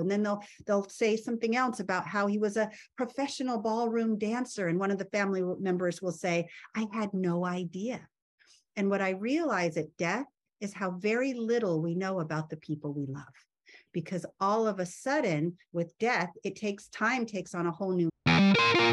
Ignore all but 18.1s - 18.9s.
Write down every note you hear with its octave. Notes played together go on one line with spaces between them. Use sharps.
E2
G3
A#4 C6
F4 A#4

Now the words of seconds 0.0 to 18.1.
And then they'll they'll say something else about how he was a professional ballroom dancer. And one of the family members will say, I had no idea. And what I realize at death is how very little we know about the people we love because all of a sudden with death it takes time takes on a whole new